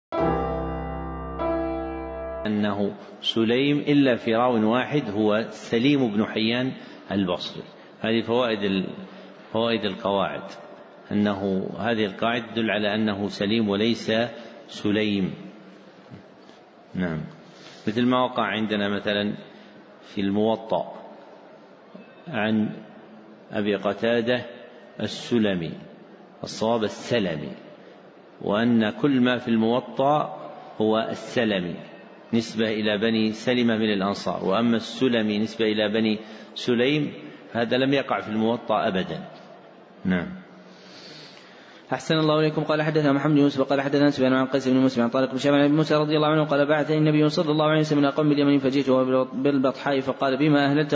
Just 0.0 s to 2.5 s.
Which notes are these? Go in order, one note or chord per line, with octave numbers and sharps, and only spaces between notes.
E4
C2 C3 E3 G4
E4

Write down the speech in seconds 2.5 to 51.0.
أنه سليم إلا في راو واحد هو سليم بن حيان البصري. هذه فوائد فوائد القواعد. أنه هذه القاعدة تدل على أنه سليم وليس سليم. نعم. مثل ما وقع عندنا مثلا في الموطأ عن أبي قتادة السلمي الصواب السلمي وأن كل ما في الموطأ هو السلمي نسبة إلى بني سلمة من الأنصار وأما السلمي نسبة إلى بني سليم هذا لم يقع في الموطأ أبدا. نعم. أحسن الله إليكم. قال حدثنا محمد بن يوسف قال حدثنا سفيان عن قيس بن مسلم عن طارق بن شمال بن موسى رضي الله عنه قال بعثني النبي صلى الله عليه وسلم إلى قوم باليمن فجئت بالبطحاء فقال بما أهللت؟